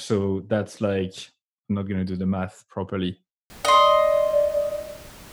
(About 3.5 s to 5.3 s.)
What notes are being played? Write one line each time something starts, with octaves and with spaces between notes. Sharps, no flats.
D5 D#5 C6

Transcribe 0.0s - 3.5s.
So that's like, I'm not going to do the math properly,